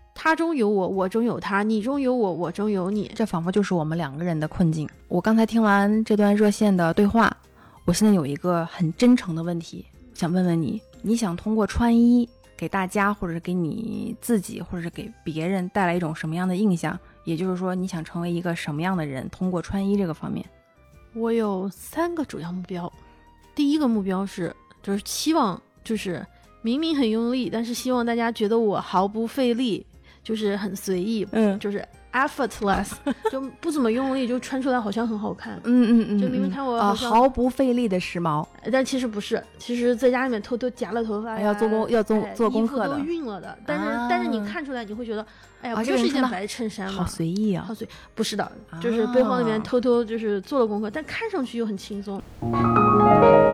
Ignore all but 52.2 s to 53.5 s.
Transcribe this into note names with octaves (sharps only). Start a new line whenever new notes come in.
A#2
C#6
A#2
D#6
G#3 D#6
C#6
G#3
G#5
F5
D#3 D#5
C#5
A#4
D#3
D#5